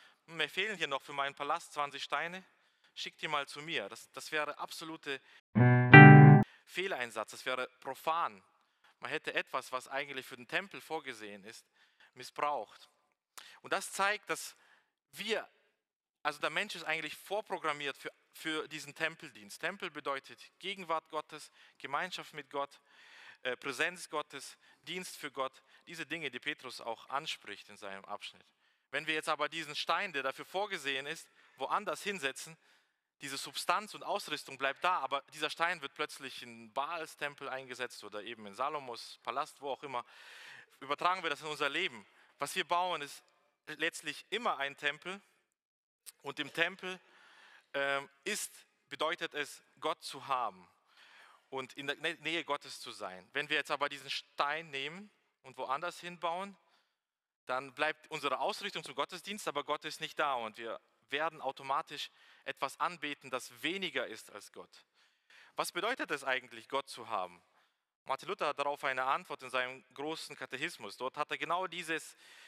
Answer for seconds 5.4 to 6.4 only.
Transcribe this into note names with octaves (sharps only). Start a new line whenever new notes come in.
B2
B2 D3 G#3 G4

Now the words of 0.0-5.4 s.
mir fehlen hier noch für meinen Palast 20 Steine, schickt die mal zu mir. Das, das wäre absolute